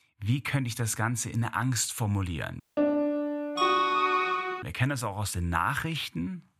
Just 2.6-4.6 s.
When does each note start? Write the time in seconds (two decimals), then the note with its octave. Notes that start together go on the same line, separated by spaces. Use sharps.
2.77 D4
3.57 F#4 C#6 D#6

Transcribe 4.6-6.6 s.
Wir kennen das auch aus den Nachrichten.